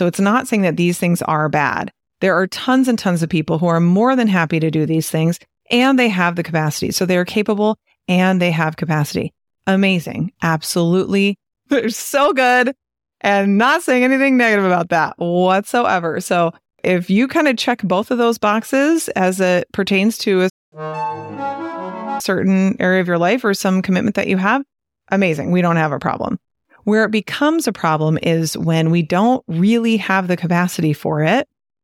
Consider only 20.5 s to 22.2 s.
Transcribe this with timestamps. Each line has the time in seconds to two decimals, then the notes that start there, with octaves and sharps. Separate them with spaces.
20.75 D#3
20.93 A5
21.10 A2
21.23 G#2
21.35 C#4
21.59 E4
21.77 F#3
21.91 A3
22.05 C#4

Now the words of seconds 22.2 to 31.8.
certain area of your life or some commitment that you have, amazing. We don't have a problem. Where it becomes a problem is when we don't really have the capacity for it,